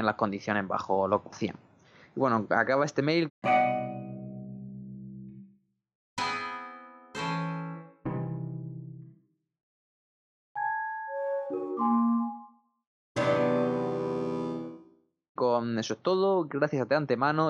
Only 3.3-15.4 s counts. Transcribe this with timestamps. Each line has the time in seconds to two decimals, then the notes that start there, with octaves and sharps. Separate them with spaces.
3.44 C2 B2 D5 D#5 F#5
6.18 B3 C4 E4 G#4 F#5 G#5
7.15 E3 C#4 A4 C5
8.05 C3 D#3 E3 G3
10.55 G#5 A5 G#6
11.08 C#5
11.50 D4 F#4 A#4
11.77 A#3 G#5 C6 D6
13.16 E2 C3 F#3 B3 D4 D#4 G4